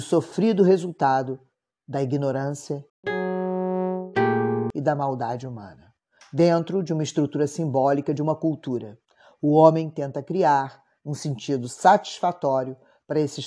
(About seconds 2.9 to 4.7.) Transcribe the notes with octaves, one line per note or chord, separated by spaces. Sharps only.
F#3 G#4
A#2 A3 G4 G#4